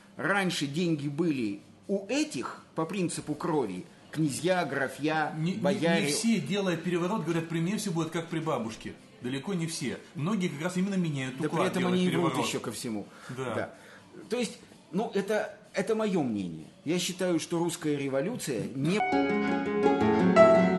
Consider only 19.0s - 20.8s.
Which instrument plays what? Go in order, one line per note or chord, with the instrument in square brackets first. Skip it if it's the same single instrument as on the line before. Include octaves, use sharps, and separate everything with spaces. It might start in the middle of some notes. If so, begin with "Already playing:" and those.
Already playing: [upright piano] F#5
[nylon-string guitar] C#4 G#4
G#3
C#4 G#4
G#3
C#4 G#4
A2
F#3 C4
[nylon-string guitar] A2 [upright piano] E5
[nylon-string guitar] F#3 C4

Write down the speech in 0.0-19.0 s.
Раньше деньги были у этих по принципу крови. Князья, графья, Не, не- бояре. не все, делая переворот, говорят, при мне все будет как при бабушке. Далеко не все. Многие как раз именно меняют Да уклад, при этом они и врут переворот. еще ко всему. Да. То есть, ну, это, это мое мнение. Я считаю, что русская революция не